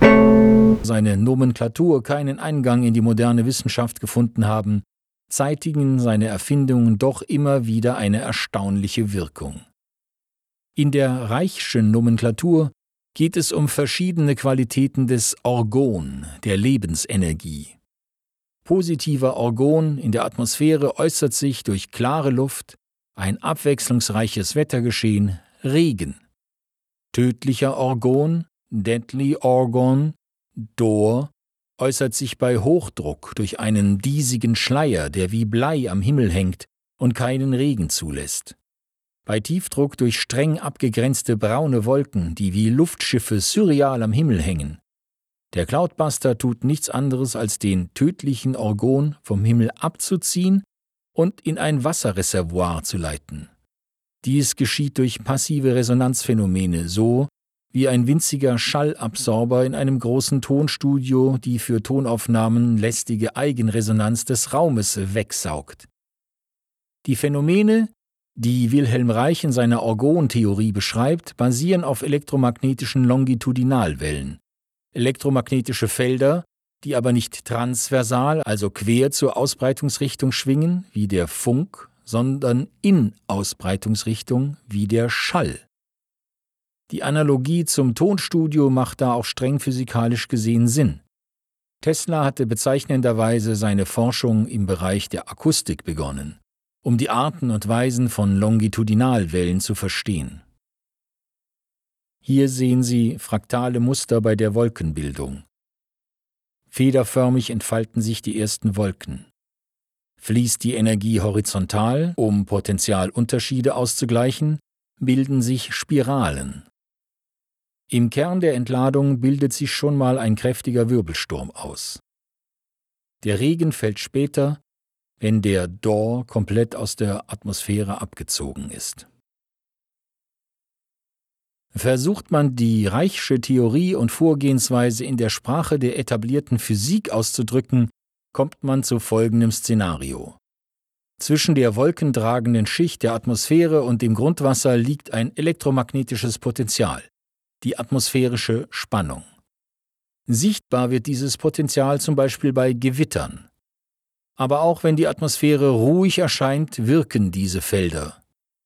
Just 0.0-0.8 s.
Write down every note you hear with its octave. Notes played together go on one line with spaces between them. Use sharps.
C3 A3 C#5